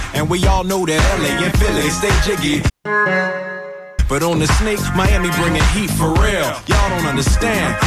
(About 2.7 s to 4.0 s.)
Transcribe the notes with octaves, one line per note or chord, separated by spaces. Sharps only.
G#3
F#3